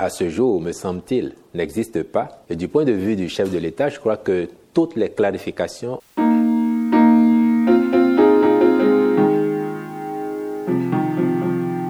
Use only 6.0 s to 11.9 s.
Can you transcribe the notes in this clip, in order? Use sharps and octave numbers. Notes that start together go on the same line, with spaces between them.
A#3 D#4
A#3 D#4
C4 F4
C4 F4
D#4 G#4
D#4 G#4
C4 F4
G#3 C4
D#3 G#3
C3 F3
D#3
C3 F3
C3 F3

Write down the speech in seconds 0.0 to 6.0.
à ce jour, me semble-t-il, n'existe pas. Et du point de vue du chef de l'État, je crois que toutes les clarifications